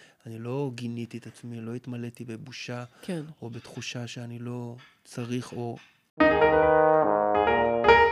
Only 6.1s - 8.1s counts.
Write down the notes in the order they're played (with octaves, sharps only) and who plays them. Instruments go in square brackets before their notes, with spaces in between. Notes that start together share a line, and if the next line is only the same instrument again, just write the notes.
[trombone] D#3 [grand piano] D#4
[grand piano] G#4
A#4
B4
B4
[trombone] G#2
[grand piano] G#4
[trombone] A#2 [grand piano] A#4
[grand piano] G#4
A#4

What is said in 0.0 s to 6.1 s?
אני לא גיניתי את עצמי, לא התמלאתי בבושה כן, או בתחושה שאני לא צריך או,